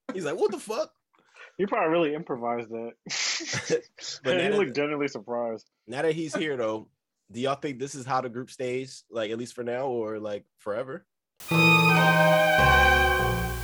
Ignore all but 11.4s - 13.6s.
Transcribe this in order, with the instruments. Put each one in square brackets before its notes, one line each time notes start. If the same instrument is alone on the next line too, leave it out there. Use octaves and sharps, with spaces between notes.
[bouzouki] A#2 A4 [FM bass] E3 [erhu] D#6
[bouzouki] D4 D#4 C5 [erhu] G5
[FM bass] C#2 [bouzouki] B2 F#4 C5
[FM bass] A#1